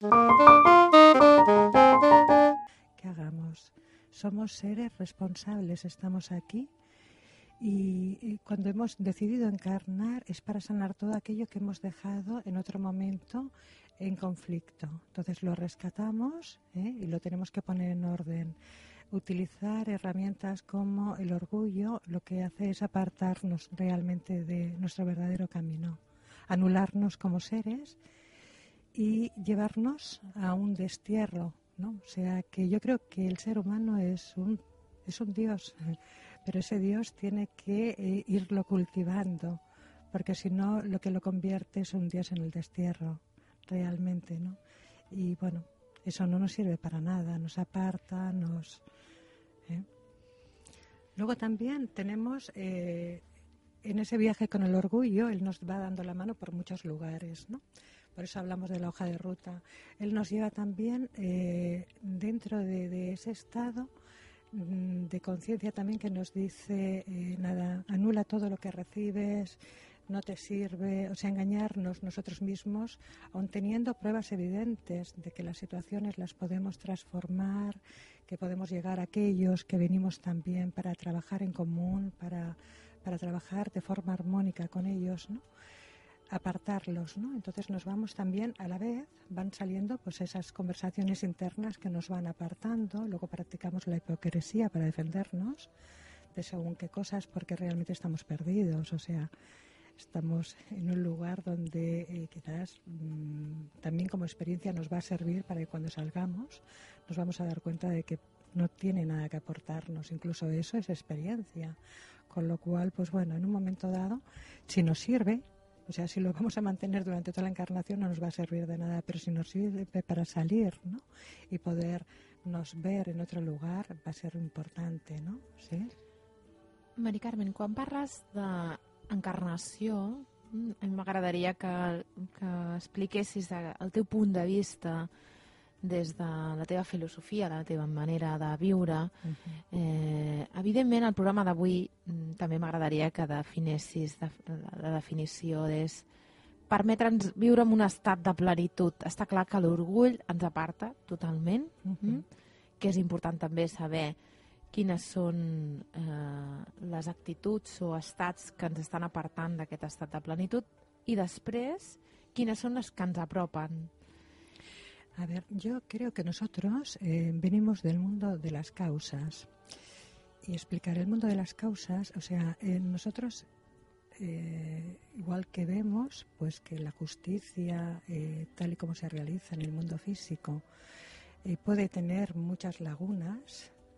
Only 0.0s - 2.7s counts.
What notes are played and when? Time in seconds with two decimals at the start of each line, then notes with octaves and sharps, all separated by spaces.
0.03 G#3
0.12 A#3 D6
0.29 C6
0.39 D4
0.47 D6
0.65 F4 C6
0.93 D#4
1.14 C4
1.20 D4 D6
1.38 A#5
1.47 G#3
1.56 A#5
1.74 C4 G#5
1.92 C6
2.02 D4
2.11 A#5
2.29 D4 G#5